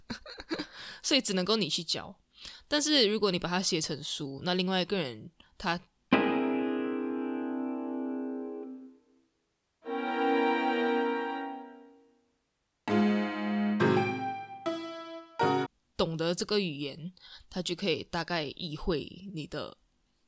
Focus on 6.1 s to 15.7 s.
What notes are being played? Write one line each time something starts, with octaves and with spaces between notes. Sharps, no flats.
C4 D4 E4 G#4 A#4
B3 C#4 E4 A#4 G5 A#5
G#2 G#3 F4
A2 C3 D#3 F#3 G#3
G5 D7
E4
C#3 F#4 A#4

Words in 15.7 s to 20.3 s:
懂得这个语言，他就可以大概意会你的